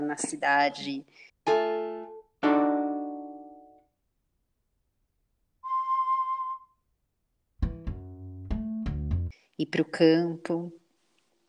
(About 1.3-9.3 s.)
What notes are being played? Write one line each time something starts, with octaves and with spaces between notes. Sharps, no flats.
A3 F4 A4 G#5 A5
D4 D#4 F#4 A4 D5
C6
E3
F#2
A3
D2
F2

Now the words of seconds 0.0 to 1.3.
na cidade,